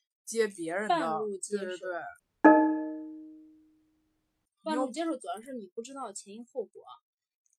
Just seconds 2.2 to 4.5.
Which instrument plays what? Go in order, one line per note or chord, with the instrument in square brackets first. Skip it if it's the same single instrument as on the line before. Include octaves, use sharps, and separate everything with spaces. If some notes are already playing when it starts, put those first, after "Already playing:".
[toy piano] D#4 A#4 D#5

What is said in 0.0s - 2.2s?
接别人半的路，接手对对对，